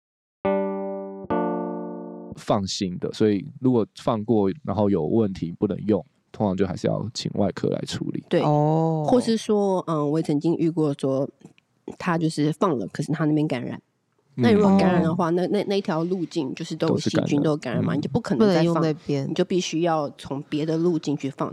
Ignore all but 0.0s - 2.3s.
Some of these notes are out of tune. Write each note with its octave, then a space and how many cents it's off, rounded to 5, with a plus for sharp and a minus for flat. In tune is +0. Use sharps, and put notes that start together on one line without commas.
G3 -10 D4 +0
F3 +40 A#3 -40 D4 +0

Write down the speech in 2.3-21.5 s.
放心的，所以如果放过然后有问题不能用，通常就还是要请外科来处理。对哦，或是说，嗯，我也曾经遇过说，他就是放了，可是他那边感染。那如果感染的话，嗯、那那那一条路径就是都有细菌都有感染嘛，嗯、你就不可能再放那边，你就必须要从别的路径去放。